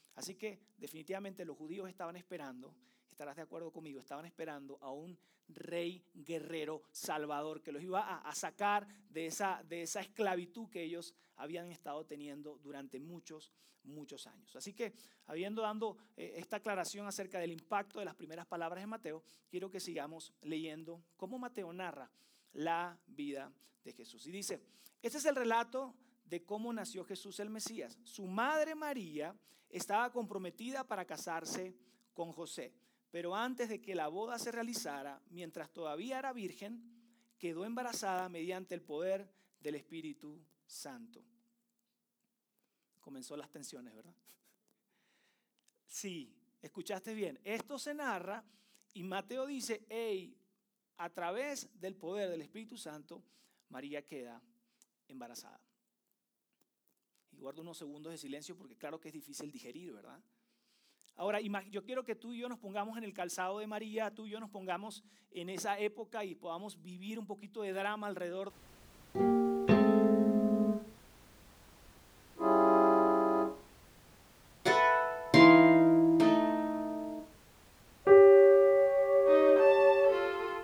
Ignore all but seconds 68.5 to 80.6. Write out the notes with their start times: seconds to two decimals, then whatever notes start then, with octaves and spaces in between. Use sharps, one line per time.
69.15 A#3 G4
69.69 G#3 A3 C4 A4
72.38 G3 C#4 E4 F4 G#4
74.65 A4 B4 E5 F#5
75.34 E3 D#4 F5 C6
76.20 A3 D#4
78.07 G4 C#5
79.27 D#4
79.59 A5
80.07 F4 A4